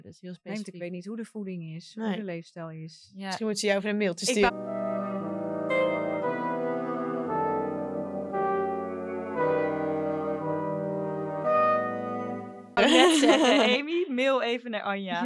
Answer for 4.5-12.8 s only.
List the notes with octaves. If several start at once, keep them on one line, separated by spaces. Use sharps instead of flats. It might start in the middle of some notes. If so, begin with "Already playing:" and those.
Already playing: B2 G3 D#4
E5
A2 E3 G3 D#4
C5
C3 E3 B3 B4
F#2 D#3 G3 B3 A4
F#2 F#3 A3 G4
F#2 D#3 G3 B4
G2 D#3 G3 D#4 B4
A2 G3 B3 D#5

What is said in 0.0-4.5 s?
Dat is heel specifiek. ik weet niet hoe de voeding is, hoe de leefstijl is. Ja. Misschien moet ze jou even een mailtje Ik sturen.